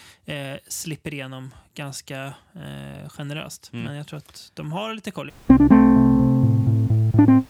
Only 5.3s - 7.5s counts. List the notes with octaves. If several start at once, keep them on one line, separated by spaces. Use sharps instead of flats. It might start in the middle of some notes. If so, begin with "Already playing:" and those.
C2 C4
D4
C2 A3 C4
C3
C3
A2
A2
A2
A2 D4
C4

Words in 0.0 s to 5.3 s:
eh, slipper igenom ganska eh, generöst. Men jag tror att de har lite koll.